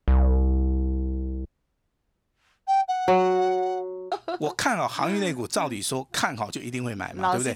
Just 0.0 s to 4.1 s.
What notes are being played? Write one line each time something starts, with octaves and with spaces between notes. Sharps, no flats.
C2
G5
F#5
F#3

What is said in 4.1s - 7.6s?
我看好航运类股，照理说看好就一定会买嘛，对不对？